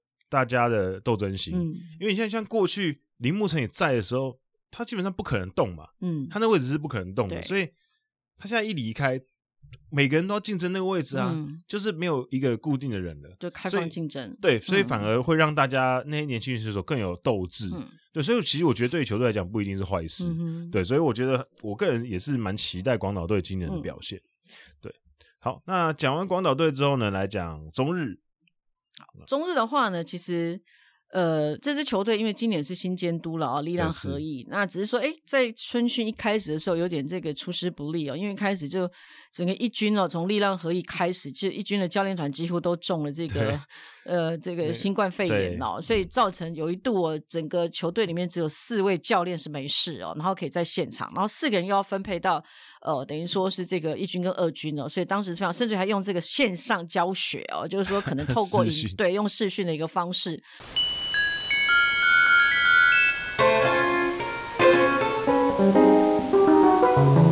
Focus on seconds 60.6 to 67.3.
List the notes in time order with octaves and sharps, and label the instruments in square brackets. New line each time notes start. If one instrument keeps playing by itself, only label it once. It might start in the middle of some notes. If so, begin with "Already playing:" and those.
[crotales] F#7
G#6
C#7
F6
F#6
F6
G#6
B6
F#6
E7
[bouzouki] A3 C5
C#4 F4
A#4
F4 B4 C5
C#4
A4
[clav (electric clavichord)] C#4 B4
G3
C4 D#4 G#4
[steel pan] G4
D#4
F#4
B4
C#3
E3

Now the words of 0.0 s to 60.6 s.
大家的斗争心，嗯、因为你像像过去。铃木成也在的时候，他基本上不可能动嘛，嗯，他那位置是不可能动的，所以他现在一离开，每个人都要竞争那个位置啊，嗯、就是没有一个固定的人了，就开放竞争，对，所以反而会让大家那些年轻人选手更有斗志，嗯、对，所以其实我觉得对于球队来讲不一定是坏事，嗯、对，所以我觉得我个人也是蛮期待广岛队今年的表现，嗯、对，好，那讲完广岛队之后呢，来讲中日，中日的话呢，其实。呃，这支球队因为今年是新监督了啊，力量合一，那只是说，哎，在春训一开始的时候有点这个出师不利哦，因为一开始就整个一军哦，从力量合一开始，就一军的教练团几乎都中了这个。对呃，这个新冠肺炎哦，所以造成有一度哦，整个球队里面只有四位教练是没事哦，然后可以在现场，然后四个人又要分配到呃，等于说是这个一军跟二军哦，所以当时非常，甚至还用这个线上教学哦，就是说可能 透过视讯对用视讯的一个方式，